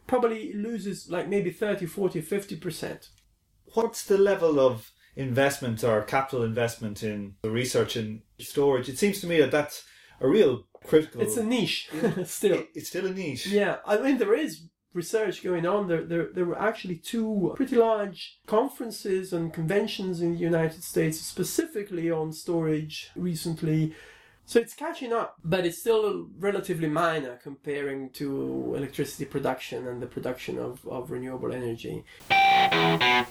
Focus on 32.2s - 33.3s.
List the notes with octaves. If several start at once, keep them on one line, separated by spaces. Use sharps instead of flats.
B1 G5
E2
B2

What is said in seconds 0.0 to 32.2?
probably loses like maybe 30 40 50% What's the level of investment or capital investment in the research and storage? It seems to me that that's a real critical. it's a niche still It- it's still a niche. yeah i mean there is research going on there, there there were actually two pretty large conferences and conventions in the united states specifically on storage recently so it's catching up, but it's still relatively minor comparing to electricity production and the production of, of renewable energy.